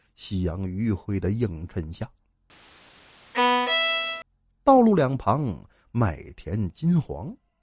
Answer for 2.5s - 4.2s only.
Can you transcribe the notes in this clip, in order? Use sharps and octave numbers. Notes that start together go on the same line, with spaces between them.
B3
E5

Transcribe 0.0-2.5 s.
夕阳余晖的映衬下，